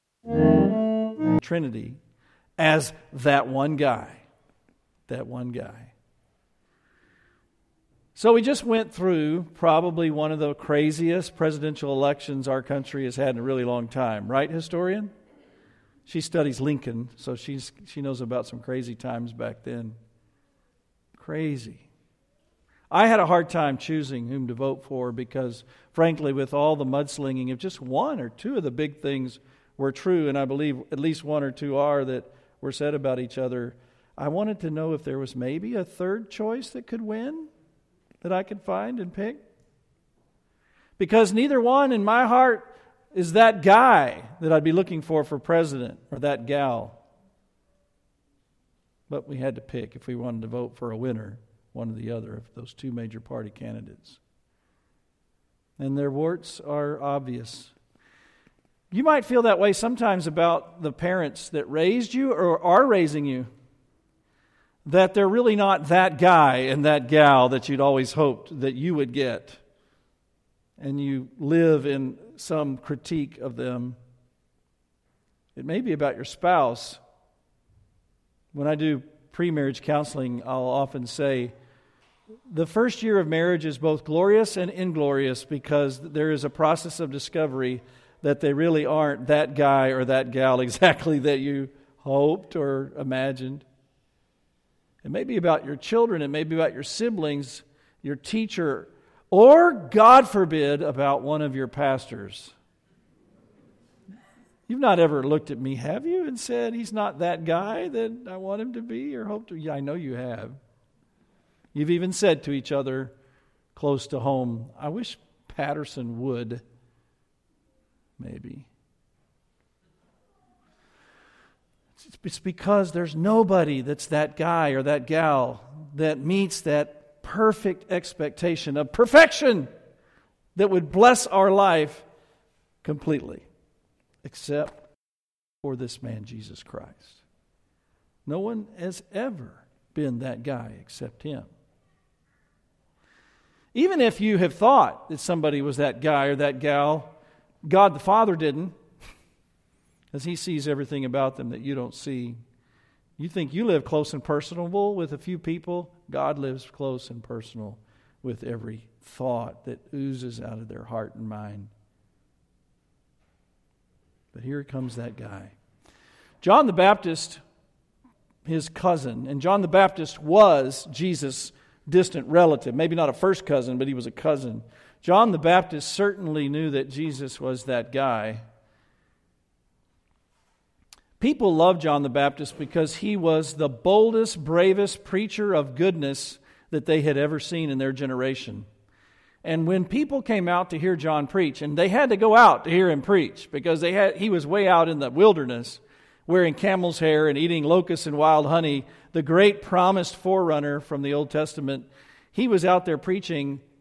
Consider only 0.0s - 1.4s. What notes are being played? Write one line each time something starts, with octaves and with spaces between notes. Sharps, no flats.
F2 D#3 A#3
A3
G3
A3
A#2 F3 D#4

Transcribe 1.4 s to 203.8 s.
Trinity, as that one guy. That one guy. So we just went through probably one of the craziest presidential elections our country has had in a really long time, right, historian? She studies Lincoln, so she's, she knows about some crazy times back then. Crazy. I had a hard time choosing whom to vote for because, frankly, with all the mudslinging, if just one or two of the big things were true, and I believe at least one or two are that were said about each other, I wanted to know if there was maybe a third choice that could win that I could find and pick? Because neither one in my heart is that guy that I'd be looking for for president or that gal. But we had to pick if we wanted to vote for a winner, one or the other of those two major party candidates. And their warts are obvious. You might feel that way sometimes about the parents that raised you or are raising you that they're really not that guy and that gal that you'd always hoped that you would get. And you live in some critique of them. It may be about your spouse. When I do pre marriage counseling, I'll often say, the first year of marriage is both glorious and inglorious because there is a process of discovery that they really aren't that guy or that gal exactly that you hoped or imagined. It may be about your children, it may be about your siblings, your teacher, or, God forbid, about one of your pastors. You've not ever looked at me, have you, and said, He's not that guy that I want him to be or hope to? Yeah, I know you have. You've even said to each other close to home, I wish Patterson would. Maybe. It's because there's nobody that's that guy or that gal that meets that perfect expectation of perfection that would bless our life completely, except for this man, Jesus Christ. No one has ever been that guy except him. Even if you have thought that somebody was that guy or that gal, God the Father didn't as He sees everything about them that you don't see. You think you live close and personable with a few people? God lives close and personal with every thought that oozes out of their heart and mind. But here comes that guy. John the Baptist, his cousin, and John the Baptist was Jesus' distant relative. Maybe not a first cousin, but he was a cousin. John the Baptist certainly knew that Jesus was that guy. People loved John the Baptist because he was the boldest, bravest preacher of goodness that they had ever seen in their generation. And when people came out to hear John preach, and they had to go out to hear him preach because they had, he was way out in the wilderness, wearing camel's hair and eating locusts and wild honey, the great promised forerunner from the Old Testament, he was out there preaching